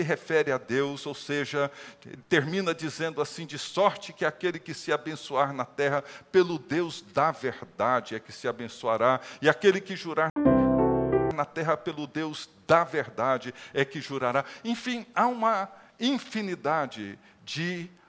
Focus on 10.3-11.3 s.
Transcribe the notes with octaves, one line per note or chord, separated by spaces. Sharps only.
D4
C2 C3 E3 C4 E4
F#4 A4
E4 G4